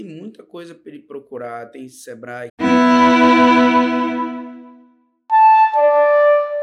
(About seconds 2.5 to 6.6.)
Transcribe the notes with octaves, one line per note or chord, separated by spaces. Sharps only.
B3 E4
A5
D5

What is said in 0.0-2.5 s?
muita coisa para ele procurar, tem Sebrae